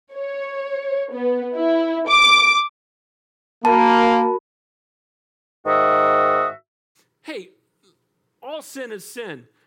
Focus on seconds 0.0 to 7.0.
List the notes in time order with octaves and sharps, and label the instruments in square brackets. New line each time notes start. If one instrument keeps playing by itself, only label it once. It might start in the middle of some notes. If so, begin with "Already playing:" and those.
[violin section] C#5
B3
E4
D6
[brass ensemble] A#3 [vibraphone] F#4 A#4 B5 [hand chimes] A5
[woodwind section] G#2 D#3 F#4 E5 D#6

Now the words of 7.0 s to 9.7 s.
hey, all sin is sin.